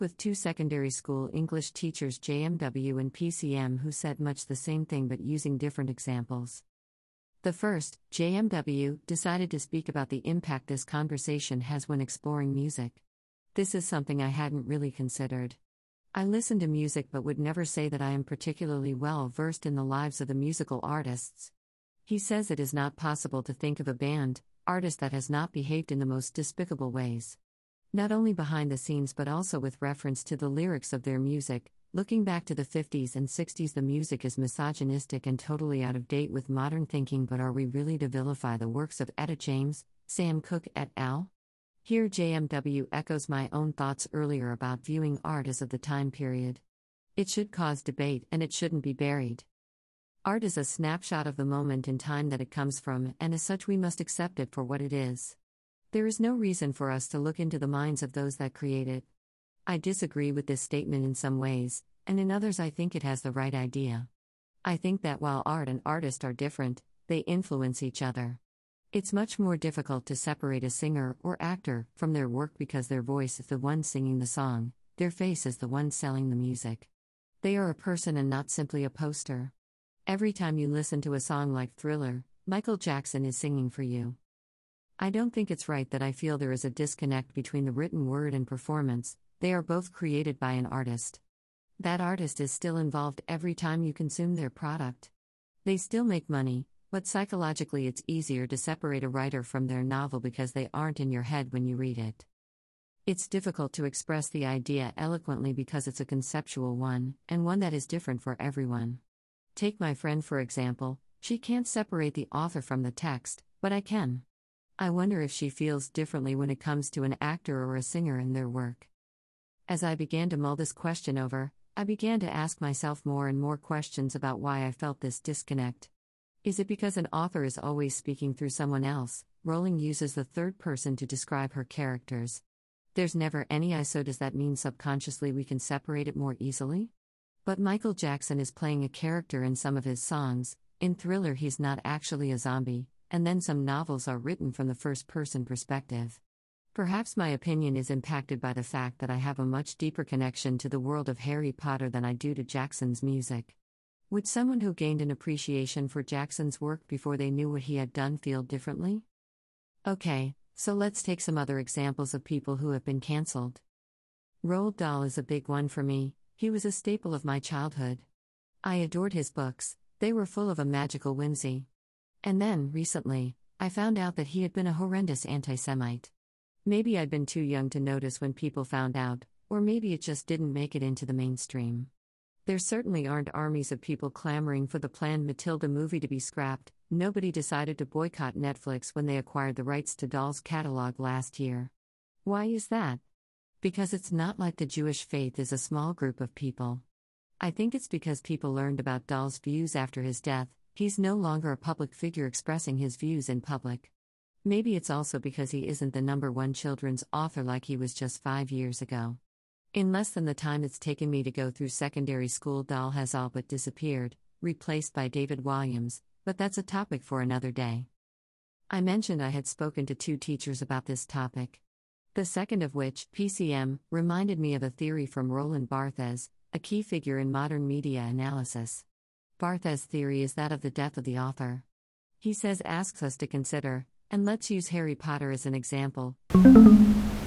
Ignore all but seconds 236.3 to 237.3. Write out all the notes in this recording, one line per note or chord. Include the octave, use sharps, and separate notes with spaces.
F#3
C4
A3
G#3